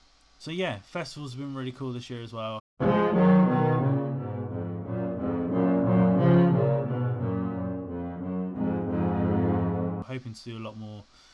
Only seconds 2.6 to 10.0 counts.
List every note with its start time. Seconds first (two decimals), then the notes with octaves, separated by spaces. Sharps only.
2.81 F3 G#3
3.15 D#3 F#3
3.48 B2 D#3
3.82 A#2 C#3
4.16 G#2 B2
4.50 F2 G#2
4.84 F#2 A#2
5.17 F2 G#2
5.52 F#2 A#2
5.85 F#2 A#2
6.18 C#3 F3
6.53 A#2 C#3
6.86 G#2 B2
7.20 F#2 A#2
7.54 F#2
7.88 F2
8.21 F#2
8.55 F2 G#2
8.89 F2 G#2